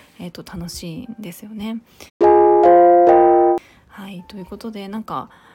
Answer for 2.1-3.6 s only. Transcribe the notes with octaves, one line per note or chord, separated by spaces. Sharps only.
F4 G#4 D#5 G#5
F4 C5 F5
F4 A#4 D#5 G5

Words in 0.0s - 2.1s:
えーと、楽しいんですよね。